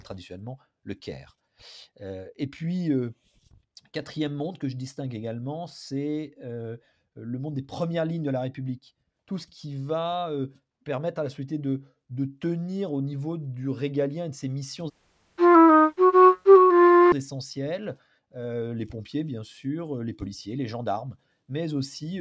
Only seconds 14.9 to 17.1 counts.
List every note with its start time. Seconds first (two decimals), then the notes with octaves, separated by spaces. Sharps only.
15.39 F4
15.55 E4
15.69 D#4
15.98 F#4
16.12 F#4
16.46 G4
16.55 F#4
16.70 F4